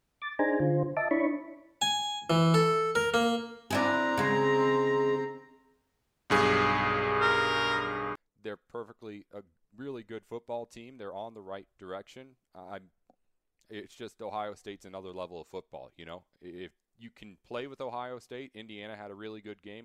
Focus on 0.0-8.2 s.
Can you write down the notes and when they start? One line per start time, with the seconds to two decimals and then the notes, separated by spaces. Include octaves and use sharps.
0.22 D6 A6
0.39 D4 D#4 G#4 C5 G#5 A#5
0.60 D3 F4 C5
0.97 D#5 E5 A5 D6
1.11 D4 E4 C#5 B5 C#6
1.82 G#5
2.30 E3
2.54 A4
2.95 A#4
3.14 A#3
3.71 C4 D4 E4 G#4 A#5
4.18 C#3 G#3
6.30 B1 G2 G#4
7.21 A#4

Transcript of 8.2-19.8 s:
they're perfectly a really good football team. They're on the right direction. I'm. It's just Ohio State's another level of football. You know, if you can play with Ohio State, Indiana had a really good game.